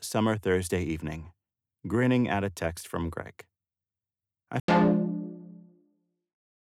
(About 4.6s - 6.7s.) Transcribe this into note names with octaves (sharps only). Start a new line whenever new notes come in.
F3 G#3 D4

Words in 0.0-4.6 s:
summer Thursday evening, grinning at a text from Greg. I